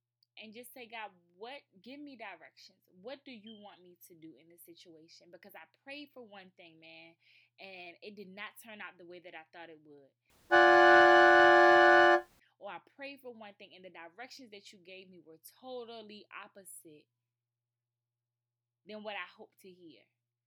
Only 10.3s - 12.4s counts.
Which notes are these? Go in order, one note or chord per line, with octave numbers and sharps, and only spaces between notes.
F4 D5 F#5 G#5 F#6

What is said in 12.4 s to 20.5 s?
Or I prayed for one thing and the directions that you gave me were totally opposite than what I hoped to hear.